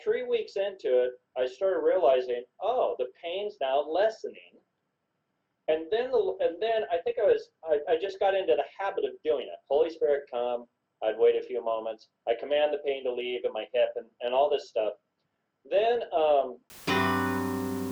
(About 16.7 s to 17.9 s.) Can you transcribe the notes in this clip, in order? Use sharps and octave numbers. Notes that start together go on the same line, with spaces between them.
G2 F#3 C4 B4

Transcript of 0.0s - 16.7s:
three weeks into it, I started realizing, oh, the pain's now lessening. And then, the, and then I think I was, I, I just got into the habit of doing it. Holy Spirit, come. I'd wait a few moments. I command the pain to leave in my hip and, and all this stuff. Then, um,